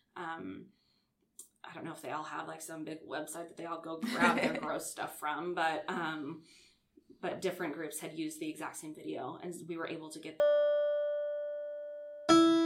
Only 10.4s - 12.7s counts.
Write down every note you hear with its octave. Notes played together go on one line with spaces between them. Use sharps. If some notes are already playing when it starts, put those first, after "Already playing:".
Already playing: D4
E4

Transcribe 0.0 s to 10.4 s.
Um, I don't know if they all have like some big website that they all go grab their gross stuff from, but um, but different groups had used the exact same video, and we were able to get